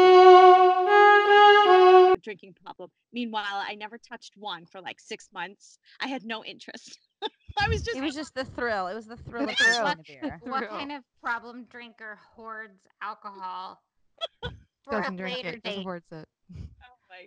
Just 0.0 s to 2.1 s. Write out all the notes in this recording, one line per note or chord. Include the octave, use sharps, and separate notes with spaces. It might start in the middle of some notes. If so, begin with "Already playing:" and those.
Already playing: F#4
G#4
G#4
F#4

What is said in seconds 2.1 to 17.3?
a drinking problem. Meanwhile, I never touched one for like six months. I had no interest. I was just It was just the thrill. It was the thrill of thrill. drinking a beer. What kind of problem drinker hoards alcohol for doesn't a drink later it, doesn't date? hoards it. oh my